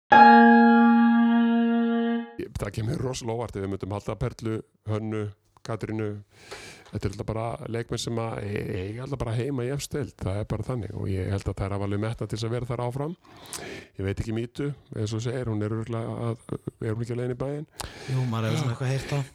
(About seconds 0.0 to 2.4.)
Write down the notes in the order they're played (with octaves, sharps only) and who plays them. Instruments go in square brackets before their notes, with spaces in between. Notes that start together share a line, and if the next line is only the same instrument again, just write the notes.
[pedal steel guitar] A#3 [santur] G#5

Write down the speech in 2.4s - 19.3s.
ég, það kemur rosalega óvart ef við myndum halda Perlu, Hönnu, Katrínu þetta er alltaf bara leikmenn sem að eiga alltaf bara heima í efstild það er bara þannig og ég held að það er alveg metna til þess að vera þar áfram. Ég veit ekki mýtu, eins og segir hún er örgulega að, er hún ekki að leiðin í bæinn? Jú, maður hefur svona eitthvað heyrt á